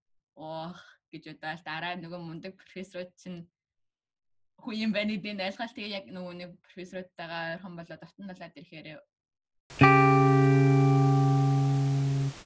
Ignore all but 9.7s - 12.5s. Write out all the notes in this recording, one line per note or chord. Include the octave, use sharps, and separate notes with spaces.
C#3 G4